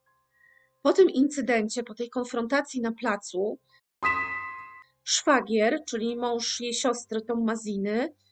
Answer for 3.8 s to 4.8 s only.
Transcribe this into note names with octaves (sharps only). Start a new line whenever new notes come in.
C6 D#6 B6 E7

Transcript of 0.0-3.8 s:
Po tym incydencie, po tej konfrontacji na placu,